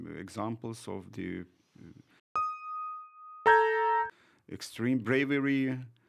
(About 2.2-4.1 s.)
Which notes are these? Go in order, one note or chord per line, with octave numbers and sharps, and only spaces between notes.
D#6
A4 A#5 G6 G#6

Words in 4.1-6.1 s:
extreme bravery,